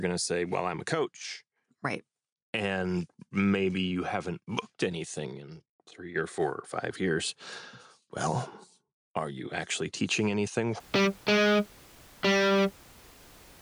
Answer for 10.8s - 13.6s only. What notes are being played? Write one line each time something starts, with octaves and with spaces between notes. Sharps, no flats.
G3
G#3
G3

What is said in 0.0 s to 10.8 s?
going to say, well, I'm a coach. Right. And maybe you haven't booked anything in three or four or five years. Well, are you actually teaching anything